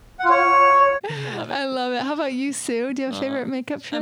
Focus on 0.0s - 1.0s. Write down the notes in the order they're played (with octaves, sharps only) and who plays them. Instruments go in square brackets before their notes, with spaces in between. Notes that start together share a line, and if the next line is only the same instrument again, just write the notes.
[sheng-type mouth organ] F#5
F4
C#5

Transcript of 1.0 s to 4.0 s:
I love it. How about you, Sue? Do you have a favorite makeup trick?